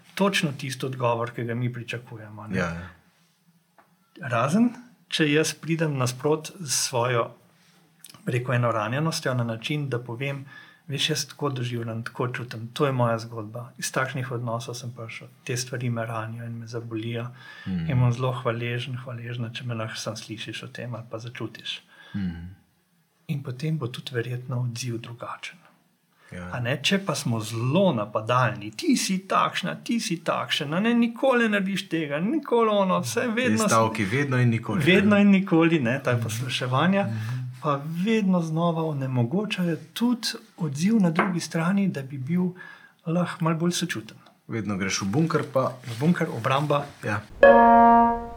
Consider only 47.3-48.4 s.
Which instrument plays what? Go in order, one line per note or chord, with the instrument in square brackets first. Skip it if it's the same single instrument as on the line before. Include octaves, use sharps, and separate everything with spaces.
[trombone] A#3 [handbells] C#5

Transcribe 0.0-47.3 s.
točno tisto odgovor, ki ga mi pričakujemo. Ja, ja. Razen, če jaz pridem nasprot s svojo, reko, eno ranjenostjo na način, da povem, da Veš, jaz tako doživljam, tako čutim, to je moja zgodba. Iz takšnih odnosov sem prišel, te stvari me ranijo in me zabolijo. Mm. In bom zelo hvaležen, hvaležen, če me lahko sam slišiš o tem ali pa začutiš. Mm. In potem bo tudi verjetno odziv drugačen. Ja. Ne, če pa smo zelo napadalni, ti si takšna, ti si takšna, ne, nikoli ne narediš tega, nikoli ono, vse vedno. Stavki, vedno in nikoli. Vedno in nikoli, ne, ta posluševanja. Mm pa vedno znova onemogočajo tudi odziv na drugi strani, da bi bil lahko malo bolj sočuten. Vedno greš v bunker, pa v bunker, obramba ja.